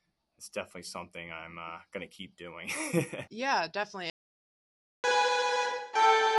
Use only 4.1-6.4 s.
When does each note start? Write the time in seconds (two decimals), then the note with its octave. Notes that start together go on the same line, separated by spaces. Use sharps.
5.04 B4 G#5
5.95 A4 G5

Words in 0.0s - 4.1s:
it's definitely something I'm uh, going to keep doing. yeah, definitely.